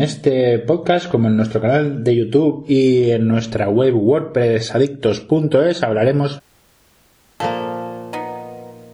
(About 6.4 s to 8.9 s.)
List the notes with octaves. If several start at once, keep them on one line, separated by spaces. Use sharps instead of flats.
A#2 F3 A#3 A4
B3 D#4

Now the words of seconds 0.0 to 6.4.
este podcast como en nuestro canal de YouTube y en nuestra web wordpressadictos.es hablaremos